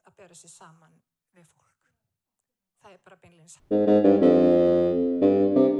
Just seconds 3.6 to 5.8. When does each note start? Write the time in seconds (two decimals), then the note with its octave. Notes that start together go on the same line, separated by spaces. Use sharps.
3.71 G#2
3.87 G#2
4.04 G2
4.21 F2
5.22 G2
5.55 C3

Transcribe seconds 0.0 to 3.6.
að bera sér saman við fólk. Það er bara beinleins